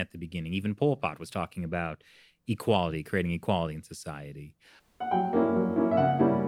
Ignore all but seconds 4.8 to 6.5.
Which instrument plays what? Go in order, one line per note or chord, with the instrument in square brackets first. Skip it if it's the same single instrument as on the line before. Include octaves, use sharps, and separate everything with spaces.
[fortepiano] F#5
F#3 G5
A#3 C#4 E4
F#3
A#3 C#4 E4
E5
C#3 F#5
G3 A#3 C#4 E4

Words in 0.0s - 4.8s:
at the beginning. Even Pol Pot was talking about equality, creating equality in society.